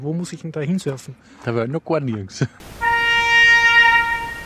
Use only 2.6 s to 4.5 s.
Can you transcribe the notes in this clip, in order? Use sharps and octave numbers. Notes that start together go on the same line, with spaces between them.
A#4 A#5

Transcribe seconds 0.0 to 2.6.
Wo muss ich denn da hinsurfen? Da war noch gar nirgends.